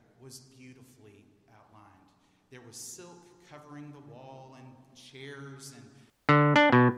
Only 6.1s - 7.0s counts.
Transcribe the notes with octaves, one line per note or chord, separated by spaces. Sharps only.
D3
D4
B2